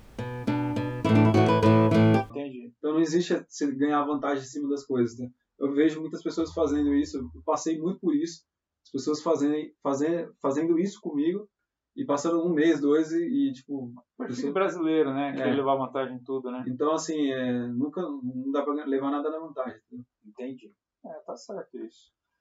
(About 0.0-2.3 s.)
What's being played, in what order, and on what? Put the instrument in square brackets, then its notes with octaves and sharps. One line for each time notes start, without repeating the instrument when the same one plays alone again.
[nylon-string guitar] B2
B2 D4
B2
A2 E3 E4
D4
E4
A2 E3 F#4
B4
A2 E3 B4
A2 E3
G4